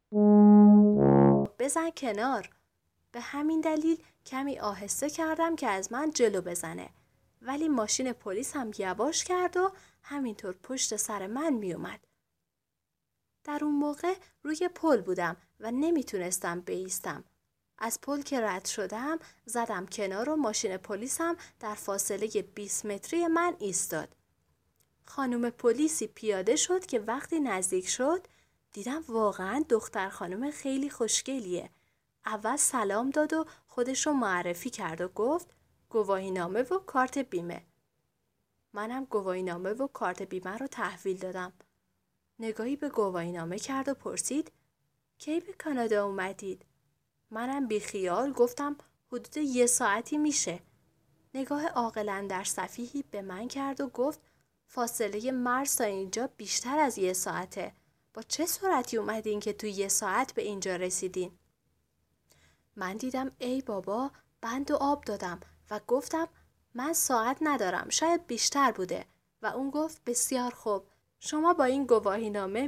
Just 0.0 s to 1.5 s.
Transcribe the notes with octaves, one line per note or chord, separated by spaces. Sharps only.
G#3
C#2